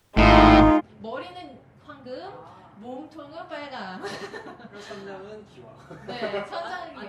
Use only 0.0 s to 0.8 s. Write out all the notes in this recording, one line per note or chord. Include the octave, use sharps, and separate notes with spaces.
G#1 A2 G#3 D#4 F4